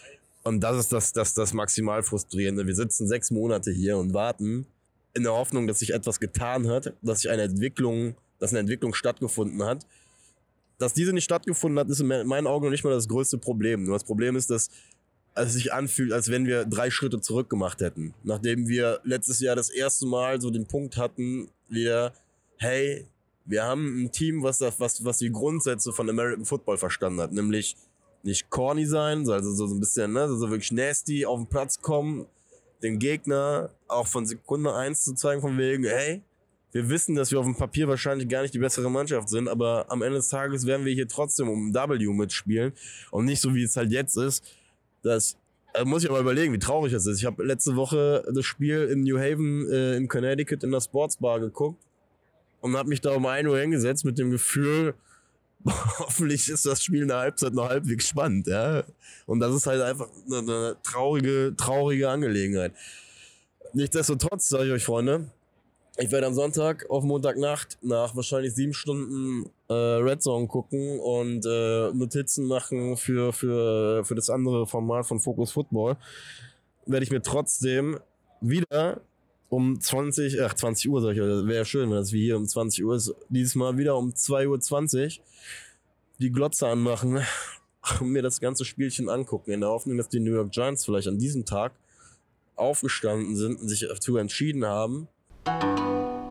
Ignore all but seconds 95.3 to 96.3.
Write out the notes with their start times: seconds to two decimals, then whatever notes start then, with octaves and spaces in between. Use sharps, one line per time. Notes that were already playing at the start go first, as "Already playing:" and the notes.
95.46 E3 F#4 F#5
95.61 G2
95.77 B3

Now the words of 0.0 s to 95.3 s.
und das ist das, das, das maximal frustrierende. Wir sitzen sechs Monate hier und warten in der Hoffnung, dass sich etwas getan hat, dass sich eine Entwicklung dass eine Entwicklung stattgefunden hat. Dass diese nicht stattgefunden hat, ist in meinen Augen noch nicht mal das größte Problem. Nur das Problem ist, dass es sich anfühlt, als wenn wir drei Schritte zurück gemacht hätten. Nachdem wir letztes Jahr das erste Mal so den Punkt hatten, wir, hey, wir haben ein Team, was das, was, was die Grundsätze von American Football verstanden hat, nämlich nicht corny sein, also so, so ein bisschen, ne, so wirklich nasty auf den Platz kommen, den Gegner auch von Sekunde eins zu zeigen, von wegen, hey, wir wissen, dass wir auf dem Papier wahrscheinlich gar nicht die bessere Mannschaft sind, aber am Ende des Tages werden wir hier trotzdem um ein W mitspielen und nicht so, wie es halt jetzt ist, dass äh, muss ich aber überlegen, wie traurig das ist. Ich habe letzte Woche das Spiel in New Haven äh, in Connecticut in der Sportsbar geguckt und habe mich da um 1 Uhr hingesetzt mit dem Gefühl, hoffentlich ist das Spiel in der Halbzeit noch halbwegs spannend, ja. Und das ist halt einfach eine, eine traurige, traurige Angelegenheit. Nichtsdestotrotz, sage ich euch, Freunde, ich werde am Sonntag auf Montagnacht nach wahrscheinlich sieben Stunden äh, Red Zone gucken und äh, Notizen machen für, für, für das andere Format von Focus Football. Werde ich mir trotzdem wieder um 20, ach 20 Uhr, sag ich, wäre schön, wenn das wie hier um 20 Uhr ist, dieses Mal wieder um 2.20 Uhr die Glotze anmachen und mir das ganze Spielchen angucken, in der Hoffnung, dass die New York Giants vielleicht an diesem Tag aufgestanden sind und sich dazu entschieden haben,